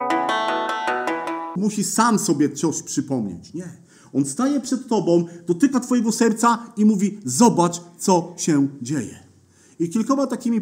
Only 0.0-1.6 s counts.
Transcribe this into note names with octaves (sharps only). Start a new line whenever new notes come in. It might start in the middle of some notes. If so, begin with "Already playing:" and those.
Already playing: C#3 B3
E3
A3
B2
A3
B2
E3
E3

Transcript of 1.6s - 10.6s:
musi sam sobie coś przypomnieć. Nie. On staje przed tobą, dotyka twojego serca i mówi: Zobacz, co się dzieje. I kilkoma takimi